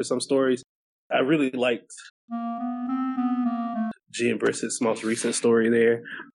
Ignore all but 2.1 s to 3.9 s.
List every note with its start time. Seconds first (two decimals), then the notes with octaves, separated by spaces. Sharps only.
2.31 A#3
2.59 B3
2.88 C4
3.17 B3
3.45 A#3
3.75 A3